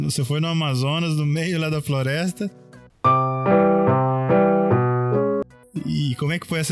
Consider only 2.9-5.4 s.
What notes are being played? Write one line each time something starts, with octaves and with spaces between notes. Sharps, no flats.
C3 D6
E3 G3
C3
E3 G3
B2
G#3 C#4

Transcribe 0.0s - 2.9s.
você foi no Amazonas, no meio lá da floresta,